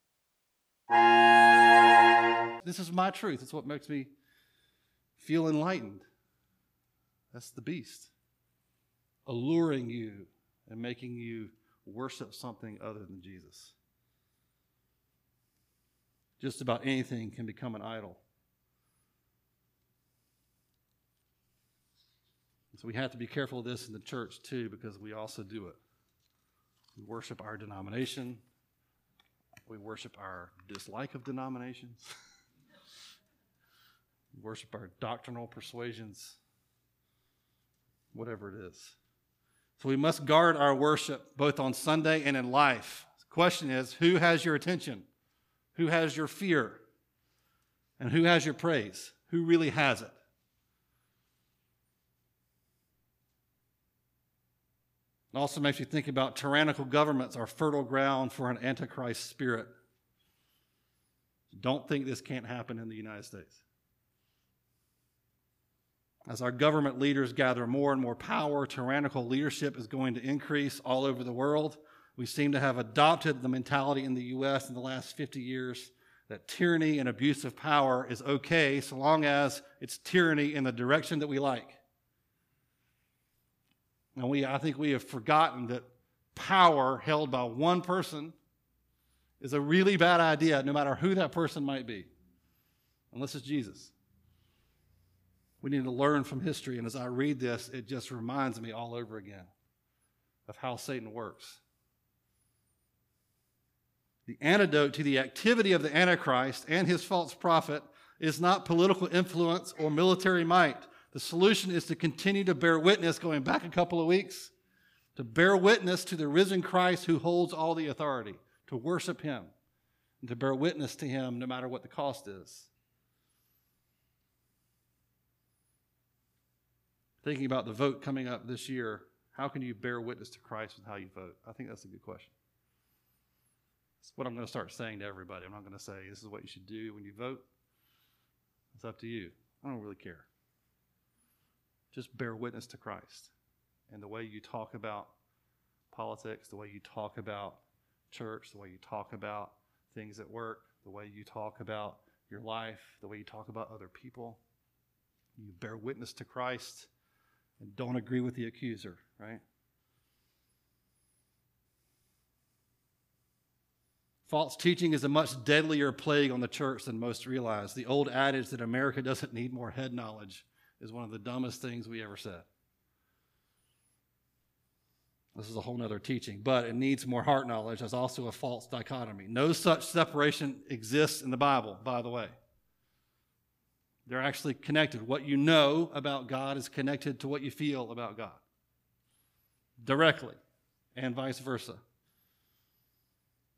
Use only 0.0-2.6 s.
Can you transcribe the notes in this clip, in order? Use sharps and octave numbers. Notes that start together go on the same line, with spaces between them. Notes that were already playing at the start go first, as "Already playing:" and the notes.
A#2 F4 G#5 A#5